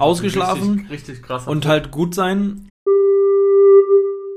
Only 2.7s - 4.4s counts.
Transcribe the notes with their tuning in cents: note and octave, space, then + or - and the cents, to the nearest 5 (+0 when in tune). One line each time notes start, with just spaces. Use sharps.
G4 +15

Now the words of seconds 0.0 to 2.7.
ausgeschlafen Richtig, richtig krass. und halt gut sein.